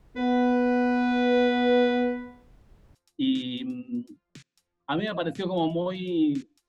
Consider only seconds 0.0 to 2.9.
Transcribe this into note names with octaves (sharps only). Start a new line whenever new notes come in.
B3 B4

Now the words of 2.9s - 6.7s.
y mm, a mí me pareció como muy